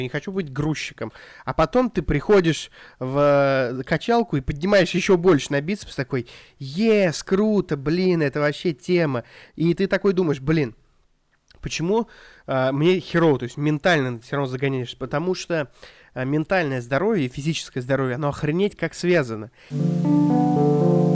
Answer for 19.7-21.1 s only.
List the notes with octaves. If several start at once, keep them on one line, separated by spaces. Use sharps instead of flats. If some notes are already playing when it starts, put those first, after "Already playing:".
Already playing: D3 B3
F3
D4
B3
D3
F3